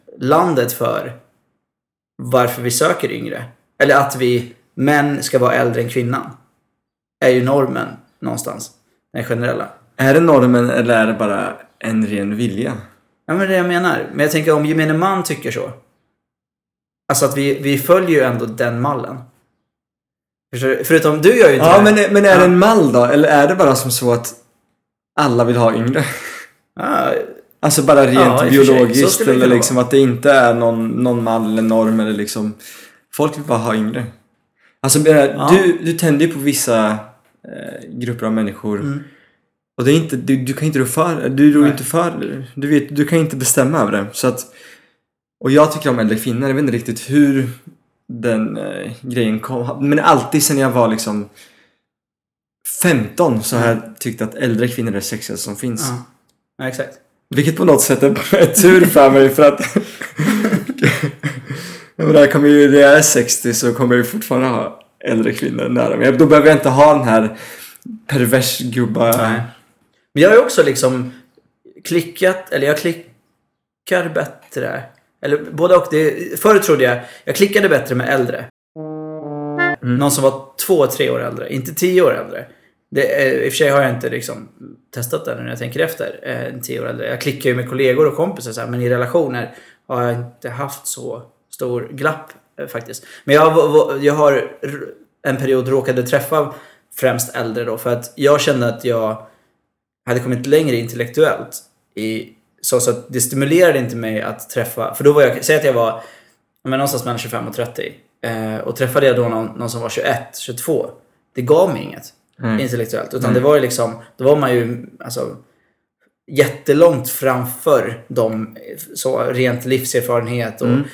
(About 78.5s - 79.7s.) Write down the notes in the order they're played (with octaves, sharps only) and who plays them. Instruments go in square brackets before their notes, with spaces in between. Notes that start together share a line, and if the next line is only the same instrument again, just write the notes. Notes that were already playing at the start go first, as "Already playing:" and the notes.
[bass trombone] D#3
D3
[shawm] F4